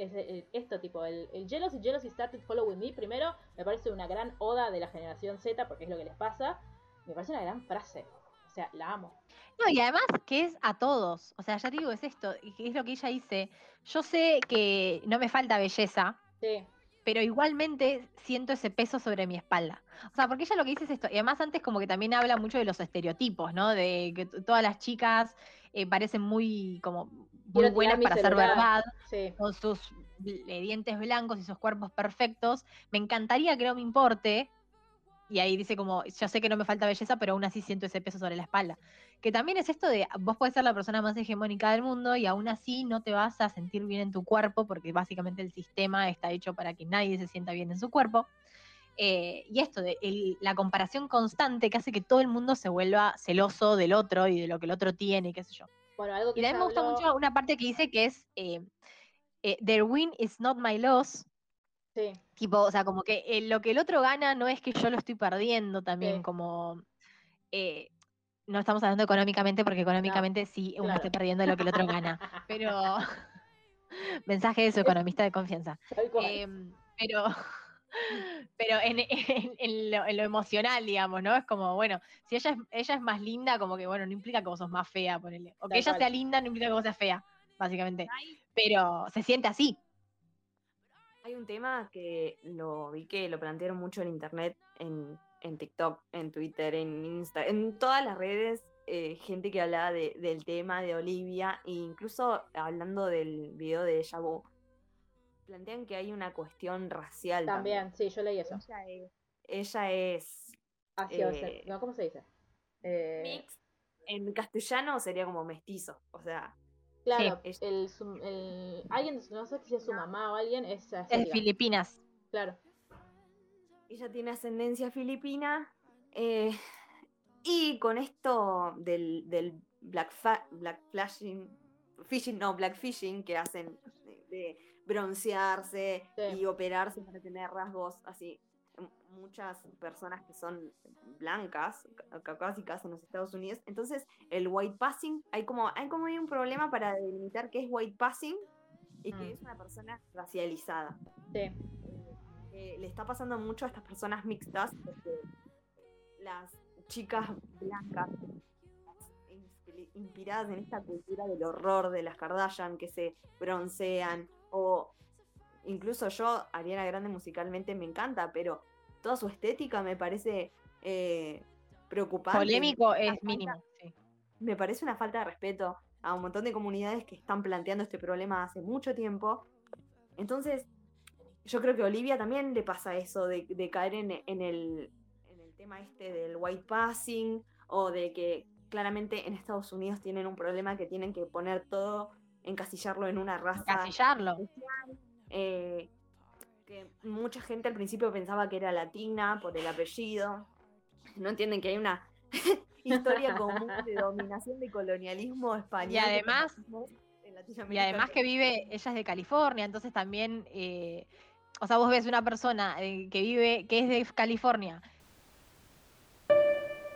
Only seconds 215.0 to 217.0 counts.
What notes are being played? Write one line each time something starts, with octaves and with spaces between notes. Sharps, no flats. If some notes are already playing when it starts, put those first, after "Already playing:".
D5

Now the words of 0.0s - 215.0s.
Es eh, esto tipo, el, el jealousy, jealousy started following me. Primero, me parece una gran oda de la generación Z porque es lo que les pasa. Me parece una gran frase. O sea, la amo. No, y además que es a todos. O sea, ya te digo, es esto, que es lo que ella dice. Yo sé que no me falta belleza, Sí, pero igualmente siento ese peso sobre mi espalda. O sea, porque ella lo que dice es esto, y además antes como que también habla mucho de los estereotipos, ¿no? De que todas las chicas eh, parecen muy como muy buenas para ser verdad, sí. con sus eh, dientes blancos y sus cuerpos perfectos. Me encantaría que no me importe. Y ahí dice como, yo sé que no me falta belleza, pero aún así siento ese peso sobre la espalda. Que también es esto de, vos puedes ser la persona más hegemónica del mundo y aún así no te vas a sentir bien en tu cuerpo, porque básicamente el sistema está hecho para que nadie se sienta bien en su cuerpo. Eh, y esto de el- la comparación constante que hace que todo el mundo se vuelva celoso del otro y de lo que el otro tiene, y qué sé yo. Bueno, algo que Y también me gusta habló- mucho una parte que dice que es eh, eh, Their win is not my loss. Sí, Tipo, o sea, como que eh, lo que el otro gana no es que yo lo estoy perdiendo también, Sí. como eh, no estamos hablando económicamente, porque económicamente sí uno claro. está perdiendo lo que el otro gana. Pero mensaje de su economista de confianza. Em, pero pero en, en- en lo, en lo emocional, digamos, ¿no? Es como, bueno, si ella es, ella es más linda, como que, bueno, no implica que vos sos más fea, ponele. O que Tal ella cual. sea linda no implica que vos seas fea, básicamente. Pero se siente así. Hay un tema que lo vi que lo plantearon mucho en internet, en, en TikTok, en Twitter, en Insta, en todas las redes, eh, gente que hablaba de- del tema de Olivia, e incluso hablando del video de Deja Vu, plantean que hay una cuestión racial también. También, sí, yo leí eso. Ella es, ella es Hacia, eh, no, ¿cómo se dice? Eh, mix, en castellano sería como mestizo, o sea, claro, Sí. el, su- el- alguien, no sé si es su mamá o alguien, es Es. Filipinas. Claro, ella tiene ascendencia filipina. eh, y con esto del, del black, fa- black flashing, fishing, no, black fishing que hacen de, de broncearse Sí. y operarse para tener rasgos así. Muchas personas que son blancas, ca- caucásicas en los Estados Unidos. Entonces, el white passing, hay como, hay como un problema para delimitar qué es white passing y Mm. qué es una persona racializada sí. eh, le está pasando mucho a estas personas mixtas, porque las chicas blancas, inspi- inspiradas en esta cultura del horror de las Kardashian, que se broncean, o incluso yo, Ariana Grande musicalmente me encanta, pero toda su estética me parece eh, preocupante. Polémico es falta- mínimo. sí. me parece una falta de respeto a un montón de comunidades que están planteando este problema hace mucho tiempo. Entonces, yo creo que a Olivia también le pasa eso de, de caer en, en el, en el tema este del white passing o de que claramente en Estados Unidos tienen un problema que tienen que poner todo, encasillarlo en una raza. Casillarlo. Eh, que mucha gente al principio pensaba que era latina por el apellido. No entienden que hay una historia común de dominación de colonialismo español. Y además- en Y además que vive, ella es de California, entonces también, eh, o sea, vos ves una persona eh, que vive, que es de California,